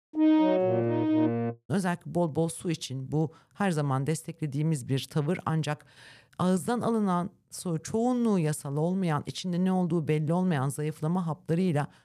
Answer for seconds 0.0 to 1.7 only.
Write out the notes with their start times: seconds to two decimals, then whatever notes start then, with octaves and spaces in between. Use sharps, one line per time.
0.16 D#4
0.40 F#3
0.62 A#2
0.86 D#4
1.09 A#2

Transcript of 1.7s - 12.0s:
Özellikle bol bol su için bu her zaman desteklediğimiz bir tavır ancak ağızdan alınan çoğunluğu yasal olmayan, içinde ne olduğu belli olmayan zayıflama haplarıyla